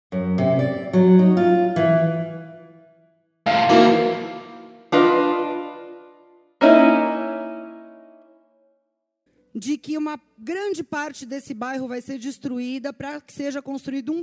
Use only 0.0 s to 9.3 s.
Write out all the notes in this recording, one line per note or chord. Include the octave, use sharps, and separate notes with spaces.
F#2
C3
D5
F#3
D#4
F4
E3
A2 C3 F5
E3 F3 A#3 D#4 E4 F#4
D4 F4 B4 D#5
A#3 C#4 D#4 E4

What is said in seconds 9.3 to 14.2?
de que uma grande parte desse bairro vai ser destruída para que seja construído um